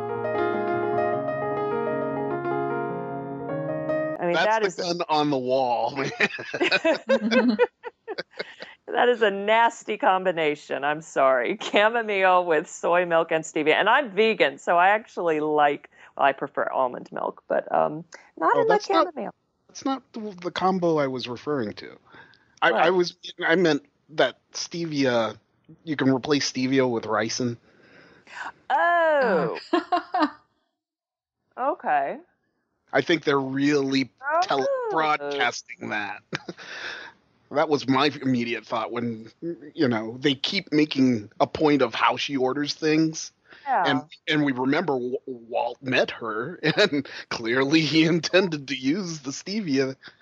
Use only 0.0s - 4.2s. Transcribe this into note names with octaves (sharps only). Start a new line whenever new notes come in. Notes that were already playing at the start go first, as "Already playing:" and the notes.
Already playing: A#2 G#4
A#4
A#2
D#5
D#4 F4 G#4
G#3 G#4
F4
A#2
G#4
A#2 D#5
C#3 D#5
C#3 D#5
G#4
D#4
G#4
A#3 A#4
C#3 D#5
D#5
C#3
G#4
C#3 F4
F4
C#3 G#4
A#3 A#4
F3
C#3
C#3
A#4
D#3 C#5
D#3 D#5
D#4 D#5